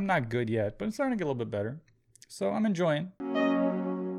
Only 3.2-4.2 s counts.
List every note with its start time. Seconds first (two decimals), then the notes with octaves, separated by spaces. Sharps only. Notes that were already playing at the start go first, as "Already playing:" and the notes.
Already playing: F#3 A#3 C#4
3.35 D#5